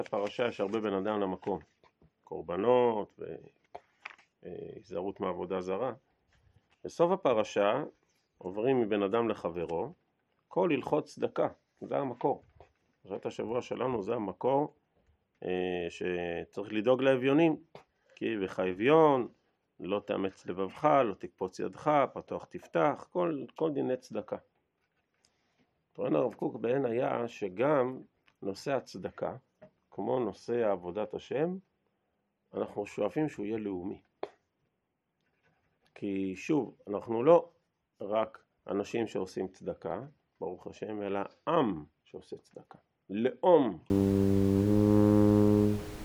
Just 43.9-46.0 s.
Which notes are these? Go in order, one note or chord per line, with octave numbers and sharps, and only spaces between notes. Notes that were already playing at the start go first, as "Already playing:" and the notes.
Already playing: G2
G#2